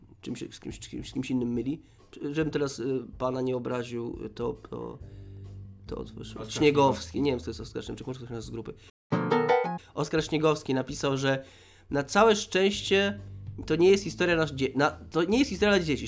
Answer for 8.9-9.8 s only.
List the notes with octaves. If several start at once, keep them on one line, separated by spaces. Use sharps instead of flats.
B2 D3 F3 A3 A#3
B1 D#3 B3 A4 A#4 A5
A#4 B4 D#5 F#5 G5 A5
F3 G#5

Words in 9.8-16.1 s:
Oskar Śniegowski napisał, że na całe szczęście to nie jest historia na, dzie- na to nie jest historia dla dzieci.